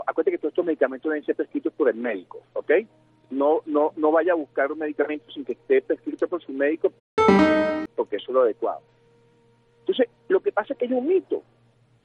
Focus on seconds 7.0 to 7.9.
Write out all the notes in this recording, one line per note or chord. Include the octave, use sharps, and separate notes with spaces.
A4
G3
D#4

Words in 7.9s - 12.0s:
porque eso es lo adecuado. Entonces, lo que pasa es que hay un mito